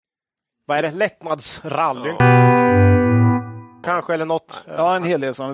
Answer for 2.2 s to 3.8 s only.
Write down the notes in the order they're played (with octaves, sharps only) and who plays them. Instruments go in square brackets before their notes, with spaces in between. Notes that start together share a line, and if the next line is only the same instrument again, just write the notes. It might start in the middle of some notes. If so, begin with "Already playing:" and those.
Already playing: [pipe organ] B2 [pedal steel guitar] B3 G4 B4
[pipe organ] G2
A2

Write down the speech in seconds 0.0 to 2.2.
Vad är det? Lättnadsrallyn Ja.